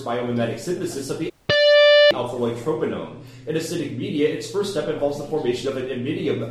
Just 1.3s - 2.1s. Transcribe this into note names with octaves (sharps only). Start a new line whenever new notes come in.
D5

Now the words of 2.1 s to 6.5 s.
alkaloid tropinone. In acidic media, its first step involves the formation of an iminium